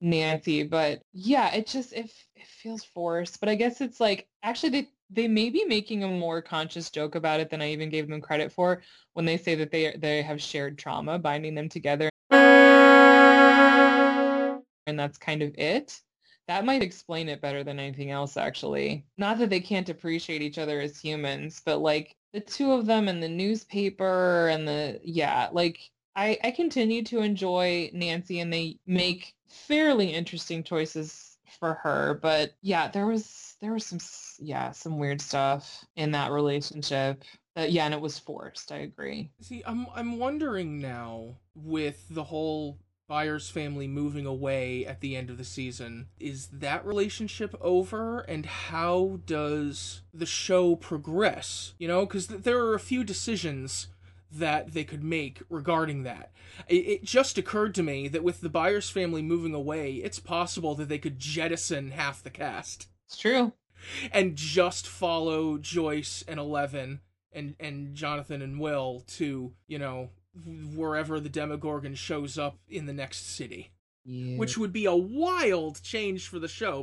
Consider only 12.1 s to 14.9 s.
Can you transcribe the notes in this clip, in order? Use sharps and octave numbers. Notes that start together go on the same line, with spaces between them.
B3 C#4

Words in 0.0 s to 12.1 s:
Nancy. But yeah, it just it, it feels forced. But I guess it's like actually they they may be making a more conscious joke about it than I even gave them credit for when they say that they they have shared trauma binding them together